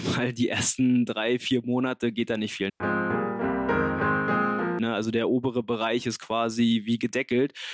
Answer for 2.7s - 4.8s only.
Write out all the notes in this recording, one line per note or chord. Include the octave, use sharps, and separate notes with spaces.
G#2 F3 G#3 C4
A#2 G3 A#3 G#4
C2 C3 G3 A#3
F2 D#3 G#3 C4 A#4
G#2 D#3 G#3 C4
A#2 G#3 C4 G#4
F3 A#3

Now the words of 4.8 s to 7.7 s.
Ne? Also der obere Bereich ist quasi wie gedeckelt.